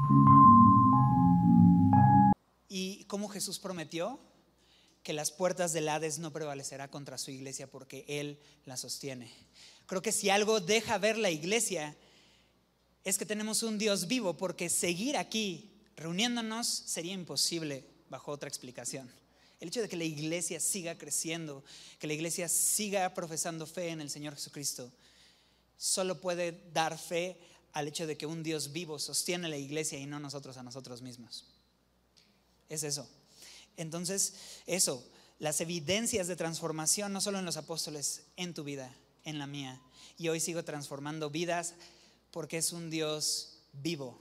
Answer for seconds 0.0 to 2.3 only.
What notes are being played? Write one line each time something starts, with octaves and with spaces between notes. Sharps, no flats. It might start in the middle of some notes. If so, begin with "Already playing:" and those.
Already playing: C#3 C6
G#3 C#4
G#2 C6
G3 A#3 C#4
A#2
G#3 C4
C3 G#5
F3 C4
A#2
F3 A#3 C#4
G#2
G3 C4
C3 G#5
G3 C#4